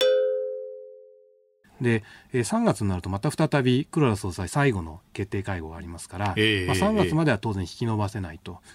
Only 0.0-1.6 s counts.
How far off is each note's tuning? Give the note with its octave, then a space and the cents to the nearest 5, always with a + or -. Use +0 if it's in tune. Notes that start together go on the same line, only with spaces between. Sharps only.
G#4 +45 C5 -25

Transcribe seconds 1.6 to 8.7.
で、えー、3月になるとまた再び黒田総裁最後の決定会合がありますから、えー、まあ、3月までは当然引き延ばせないと